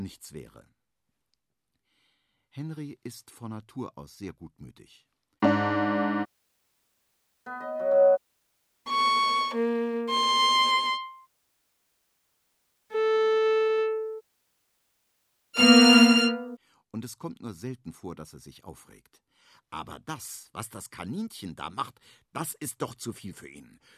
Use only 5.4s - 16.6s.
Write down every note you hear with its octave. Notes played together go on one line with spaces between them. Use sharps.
G#2 D4
B3
D#5
F#3
F#3
C#6
A#3
C6
A4
A#3 B3 F6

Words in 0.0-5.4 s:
nichts wäre. Henry ist von Natur aus sehr gutmütig.